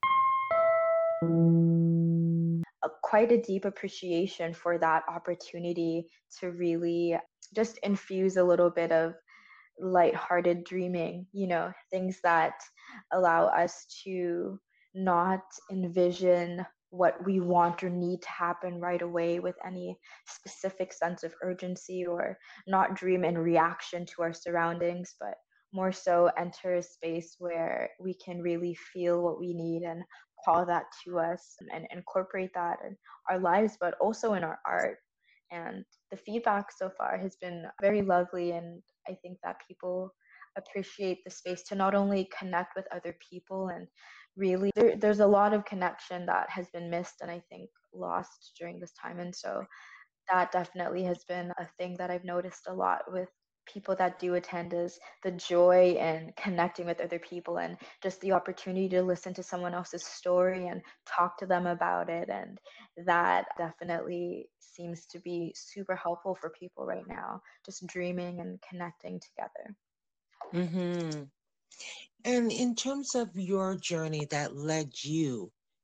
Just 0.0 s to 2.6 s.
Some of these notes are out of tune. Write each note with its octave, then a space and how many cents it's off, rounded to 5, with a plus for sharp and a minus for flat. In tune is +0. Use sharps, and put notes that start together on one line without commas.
C6 +30
E5 +0
E3 +20